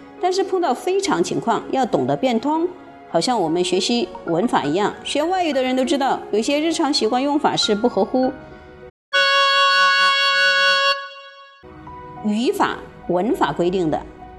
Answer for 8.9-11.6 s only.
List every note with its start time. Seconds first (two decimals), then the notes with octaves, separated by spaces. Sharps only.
9.13 C#5 C#6 F#6